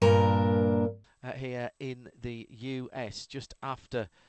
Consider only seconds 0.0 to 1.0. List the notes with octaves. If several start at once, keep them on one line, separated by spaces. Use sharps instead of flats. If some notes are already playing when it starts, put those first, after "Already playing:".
G2 A#2 D4 A#4 A#5